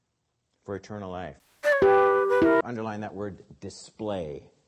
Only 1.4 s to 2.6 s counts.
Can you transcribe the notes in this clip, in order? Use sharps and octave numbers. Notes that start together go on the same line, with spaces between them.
D5
C#5
G4 B4
B4
E4 A#4 B4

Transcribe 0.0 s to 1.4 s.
for eternal life.